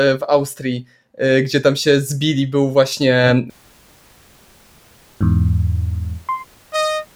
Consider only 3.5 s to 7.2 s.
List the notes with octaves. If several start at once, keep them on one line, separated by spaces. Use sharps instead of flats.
E2 G#2
C6
D#5